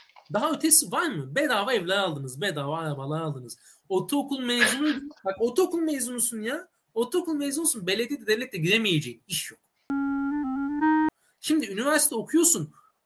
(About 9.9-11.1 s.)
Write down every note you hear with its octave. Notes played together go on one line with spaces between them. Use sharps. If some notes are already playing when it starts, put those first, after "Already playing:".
Already playing: C#4
D4
C4
C#4
D4
D#4